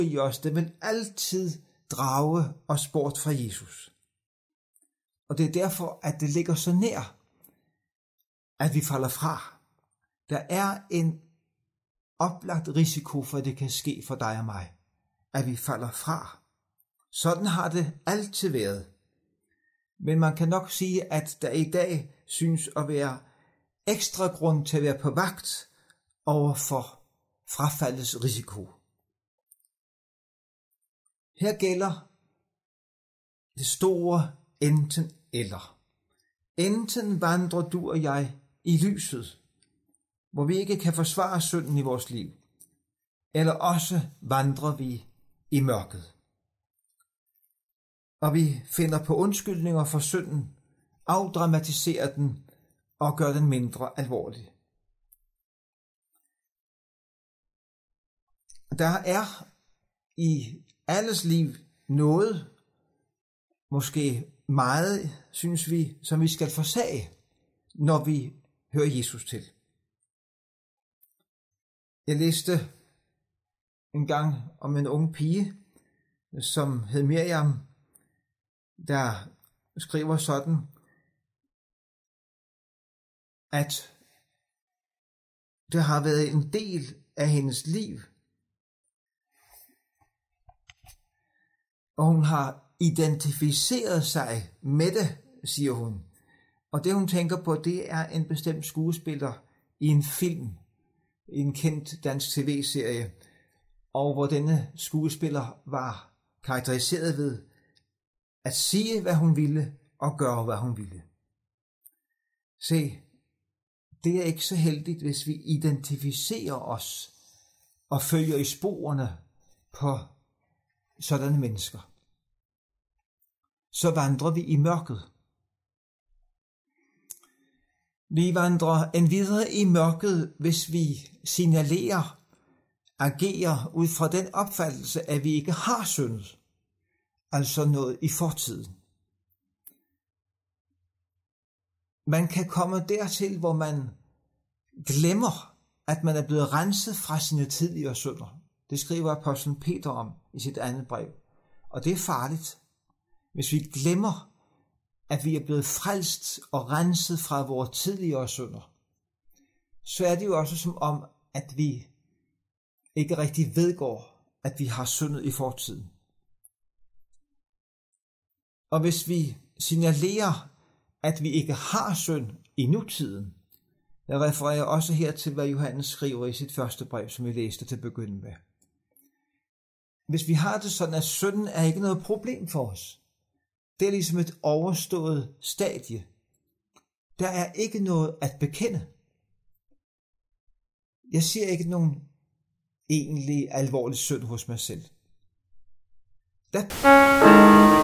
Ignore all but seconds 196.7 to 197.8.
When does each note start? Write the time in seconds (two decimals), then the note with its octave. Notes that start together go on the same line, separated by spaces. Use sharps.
196.84 C#4
197.22 D#3 G#3 E4 A4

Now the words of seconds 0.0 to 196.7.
i os, det vil altid drage os bort fra Jesus. Og det er derfor, at det ligger så nær, at vi falder fra. Der er en oplagt risiko for, at det kan ske for dig og mig, at vi falder fra. Sådan har det altid været. Men man kan nok sige, at der i dag synes at være ekstra grund til at være på vagt over for frafaldets risiko. Her gælder det store enten eller. Enten vandrer du og jeg i lyset, hvor vi ikke kan forsvare synden i vores liv, eller også vandrer vi i mørket. Og vi finder på undskyldninger for synden, afdramatiserer den og gør den mindre alvorlig. Der er i alles liv noget, måske meget, synes vi, som vi skal forsage, når vi hører Jesus til. Jeg læste en gang om en ung pige, som hed Miriam, der skriver sådan, at det har været en del af hendes liv, og hun har identificeret sig med det, siger hun. Og det hun tænker på, det er en bestemt skuespiller i en film, i en kendt dansk tv-serie, og hvor denne skuespiller var karakteriseret ved at sige, hvad hun ville, og gøre, hvad hun ville. Se, det er ikke så heldigt, hvis vi identificerer os og følger i sporene på sådanne mennesker. Så vandrer vi i mørket. Vi vandrer en videre i mørket, hvis vi signalerer, agerer ud fra den opfattelse, at vi ikke har syndet, altså noget i fortiden. Man kan komme dertil, hvor man glemmer, at man er blevet renset fra sine tidligere synder. Det skriver apostlen Peter om i sit andet brev. Og det er farligt. Hvis vi glemmer, at vi er blevet frelst og renset fra vores tidligere synder, så er det jo også som om, at vi ikke rigtig vedgår, at vi har syndet i fortiden. Og hvis vi signalerer, at vi ikke har synd i nutiden, jeg refererer også her til, hvad Johannes skriver i sit første brev, som vi læste til at begynde med. Hvis vi har det sådan, at synden er ikke noget problem for os, det er ligesom et overstået stadie. Der er ikke noget at bekende. Jeg ser ikke nogen egentlig alvorlig synd hos mig selv. Der